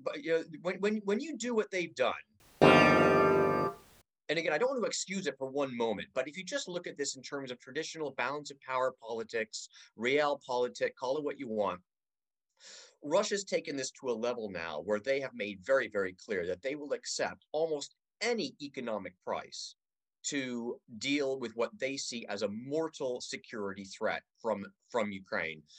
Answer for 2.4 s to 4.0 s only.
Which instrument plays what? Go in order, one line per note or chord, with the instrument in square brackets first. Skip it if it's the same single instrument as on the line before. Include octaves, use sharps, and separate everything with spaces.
[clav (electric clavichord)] G1 D#2 [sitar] F3 G3